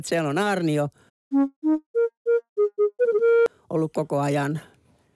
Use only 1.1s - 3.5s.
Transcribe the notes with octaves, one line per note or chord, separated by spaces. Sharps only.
C#4
D#4
A#4
A#4
G#4
G#4
B4
A#4
G#4
A#4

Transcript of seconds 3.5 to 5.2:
ollut koko ajan